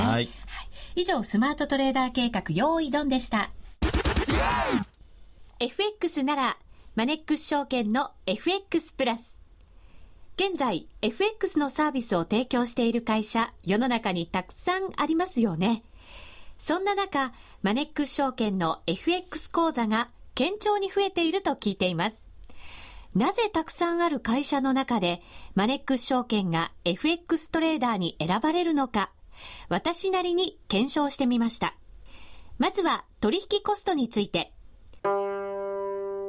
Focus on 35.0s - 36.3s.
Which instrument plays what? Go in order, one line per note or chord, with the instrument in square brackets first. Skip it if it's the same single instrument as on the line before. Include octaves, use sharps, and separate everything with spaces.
[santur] G3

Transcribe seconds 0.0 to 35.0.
はい。以上、スマートトレーダー計画、用意ドンでした。FX なら、マネックス証券の FX プラス。現在、FX のサービスを提供している会社、世の中にたくさんありますよね。そんな中、マネックス証券の FX 講座が堅調に増えていると聞いています。なぜたくさんある会社の中で、マネックス証券が FX トレーダーに選ばれるのか、私なりに検証してみました。まずは取引コストについて。